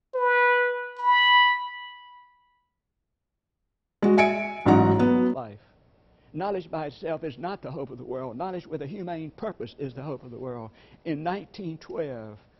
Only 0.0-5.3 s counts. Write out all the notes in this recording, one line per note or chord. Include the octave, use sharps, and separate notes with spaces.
B4
B5
G#3 F#4
E5 G#5 C#7 D7
A1 G#2 F#3 D#4 F#5 A#5
F#3 B3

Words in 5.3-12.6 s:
life. Knowledge by itself is not the hope of the world. Knowledge with a humane purpose is the hope of the world. In 1912,